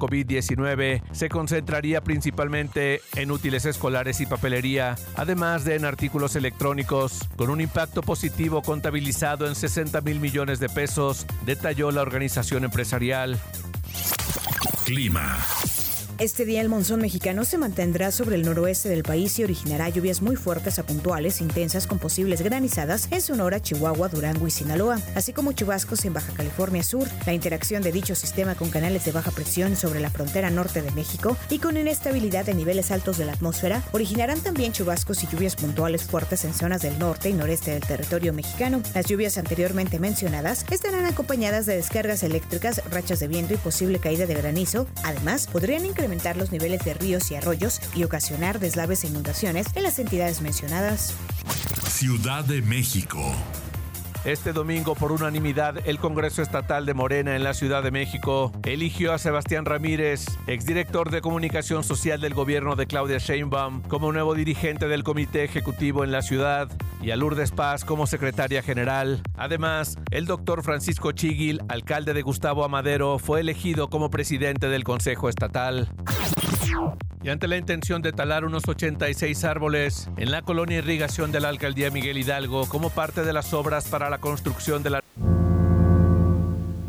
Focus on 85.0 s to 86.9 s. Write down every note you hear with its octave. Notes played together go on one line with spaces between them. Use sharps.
A1 F2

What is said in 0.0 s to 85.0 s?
COVID-19 se concentraría principalmente en útiles escolares y papelería, además de en artículos electrónicos, con un impacto positivo contabilizado en 60 mil millones de pesos, detalló la organización empresarial. Clima. Este día el monzón mexicano se mantendrá sobre el noroeste del país y originará lluvias muy fuertes a puntuales, intensas con posibles granizadas en Sonora, Chihuahua, Durango y Sinaloa, así como chubascos en Baja California Sur. La interacción de dicho sistema con canales de baja presión sobre la frontera norte de México y con inestabilidad de niveles altos de la atmósfera originarán también chubascos y lluvias puntuales fuertes en zonas del norte y noreste del territorio mexicano. Las lluvias anteriormente mencionadas estarán acompañadas de descargas eléctricas, rachas de viento y posible caída de granizo. Además, podrían incrementar los niveles de ríos y arroyos y ocasionar deslaves e inundaciones en las entidades mencionadas. Ciudad de México. Este domingo, por unanimidad, el Congreso Estatal de Morena en la Ciudad de México eligió a Sebastián Ramírez, exdirector de Comunicación Social del gobierno de Claudia Sheinbaum, como nuevo dirigente del Comité Ejecutivo en la ciudad y a Lourdes Paz como secretaria general. Además, el doctor Francisco Chiguil, alcalde de Gustavo Amadero, fue elegido como presidente del Consejo Estatal. Y ante la intención de talar unos 86 árboles en la colonia irrigación de la alcaldía Miguel Hidalgo como parte de las obras para la construcción de la